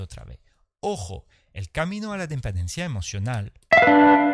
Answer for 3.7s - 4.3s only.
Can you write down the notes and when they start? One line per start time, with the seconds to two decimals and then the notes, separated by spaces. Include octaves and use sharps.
3.73 E5
3.77 F5
3.82 B4
3.87 D4